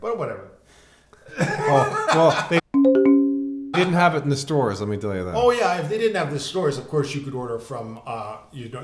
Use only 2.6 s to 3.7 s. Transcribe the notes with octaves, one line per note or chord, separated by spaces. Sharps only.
C#4
C5
G4
C#4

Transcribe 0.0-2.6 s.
But whatever. Oh, well, they